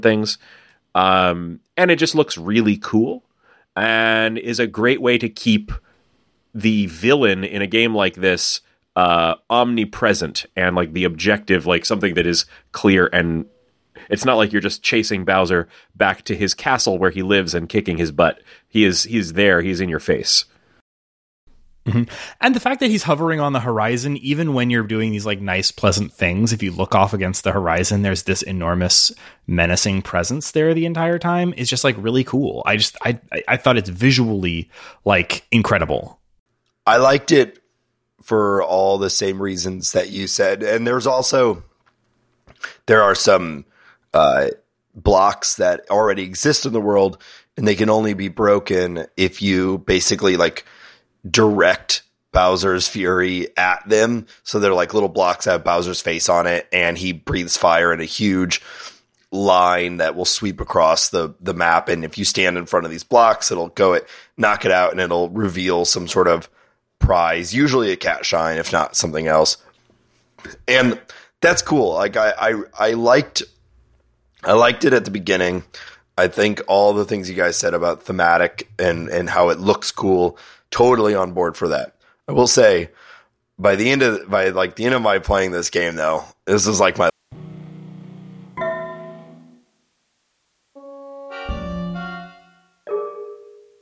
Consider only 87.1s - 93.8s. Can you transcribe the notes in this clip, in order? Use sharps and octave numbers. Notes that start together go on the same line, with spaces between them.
B2 D#3 F#3
E3 A3 B3 F#4 E5
C#4
F#4 G4 A#4
F3 D5
F4 F#4 F5
G#4 A#4 D5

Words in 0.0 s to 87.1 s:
things. Um, and it just looks really cool and is a great way to keep the villain in a game like this uh, omnipresent and like the objective, like something that is clear and it's not like you're just chasing Bowser back to his castle where he lives and kicking his butt. He is he's there. He's in your face. Mm-hmm. And the fact that he's hovering on the horizon, even when you're doing these like nice, pleasant things, if you look off against the horizon, there's this enormous, menacing presence there the entire time. Is just like really cool. I just I I thought it's visually like incredible. I liked it for all the same reasons that you said, and there's also there are some uh, blocks that already exist in the world, and they can only be broken if you basically like direct Bowser's fury at them. So they're like little blocks that have Bowser's face on it, and he breathes fire in a huge line that will sweep across the the map. And if you stand in front of these blocks, it'll go it, knock it out, and it'll reveal some sort of prize, usually a cat shine, if not something else. And that's cool. Like I, I, I liked, I liked it at the beginning. I think all the things you guys said about thematic and and how it looks cool totally on board for that. I will say, by the end of by like the end of my playing this game though, this is like my